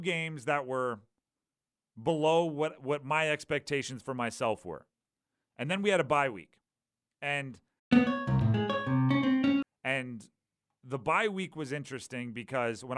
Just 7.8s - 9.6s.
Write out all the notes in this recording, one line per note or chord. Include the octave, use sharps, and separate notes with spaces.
B3
C#5
C2
A2
G#3
C#5
C3
C#4
C4
C#4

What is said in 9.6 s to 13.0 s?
and the bye week was interesting because when